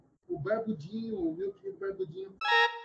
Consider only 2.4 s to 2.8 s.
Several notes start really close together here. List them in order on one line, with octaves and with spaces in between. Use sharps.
E6 G#5 A#5 A#4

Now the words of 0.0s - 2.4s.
o Barbudinho, o meu querido Barbudinho,